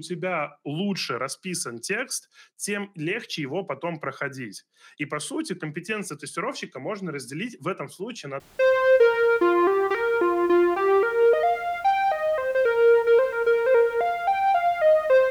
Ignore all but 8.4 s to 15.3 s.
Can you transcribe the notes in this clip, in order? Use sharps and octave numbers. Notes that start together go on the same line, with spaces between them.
C5
A#4
F4
G4
G4
A#4
F4
F4
G4
A#4
D#5
F5
G5
D#5
C5
C5
A#4
A#4
C5
A#4
A#4
C5
A#4
F5
G5
F5
D#5
C5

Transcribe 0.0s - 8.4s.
тебя лучше расписан текст, тем легче его потом проходить. И по сути компетенция тестировщика можно разделить в этом случае на